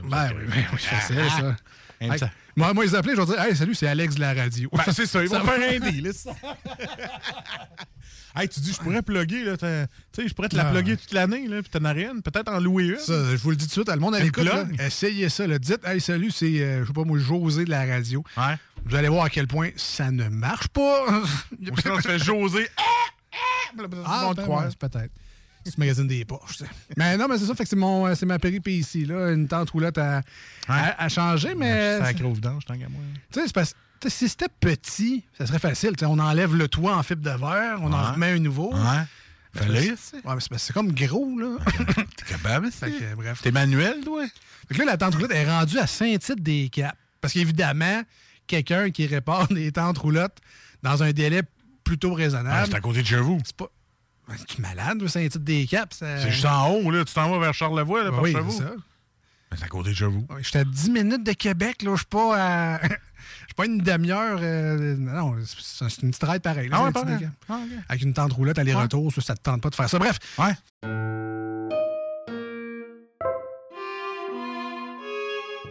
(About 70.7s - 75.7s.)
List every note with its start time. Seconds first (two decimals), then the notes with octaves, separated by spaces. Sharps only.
70.83 A2
71.71 D#5
72.27 A#3
73.21 C5 E5
73.73 F4 G4
74.32 B3 F4
75.00 G#4 C#5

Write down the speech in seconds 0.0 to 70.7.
Ben oui, ben oui, facile, ça. Un Hey, moi, moi, ils appelaient, je vais dire, hey, salut, c'est Alex de la radio. Ben, c'est ça, ils vont faire un deal. hey, tu dis, je pourrais plugger, là. Tu sais, je pourrais te la Ah. plugger toute l'année, là, puis t'en as rien. Peut-être en louer une. Ça, je vous le dis tout de suite, le monde à l'écoute, essayez ça. Là. Dites, hey, salut, c'est, euh, je sais pas moi, José de la radio. Ouais. Vous allez voir à quel point ça ne marche pas. Ou sinon, tu fais José. Ah, vont te ben, peut-être. C'est magazine des poches. ça. mais non, mais c'est ça, fait que c'est mon, c'est ma péripétie, là. Une tente roulotte à, à, à changer, mais. Sacré au vidange, tant qu'à moi. Tu sais, c'est parce tu sais, si c'était petit, ça serait facile. Tu on enlève le toit en fibre de verre, on en remet un nouveau. Ouais. Mais Fallait, c'est- Ouais, mais c'est parce que c'est comme gros, là. T'es capable, que, bref. T'es manuel, toi? Fait que là, la tente roulotte est rendue à Saint-Tite-des-Caps. Parce qu'évidemment, quelqu'un qui répare des tentes roulottes dans un délai plutôt Ah, raisonnable. c'est à côté de chez vous. c'est pas. Tu es malade, Saint-Tite-des-Caps? ça- C'est juste en haut, là. Tu t'en vas vers Charlevoix, là, par oui, chez c'est vous. ça. Mais c'est à côté de chez vous. Ouais, J'étais à 10 minutes de Québec, là. Je suis pas à. Je suis pas une demi-heure. euh, non, c'est une petite ride pareille. Ah ouais. Ah, ok. Avec une tente roulette aller-retour, ça, ça te tente pas de faire ça. Bref, Ouais.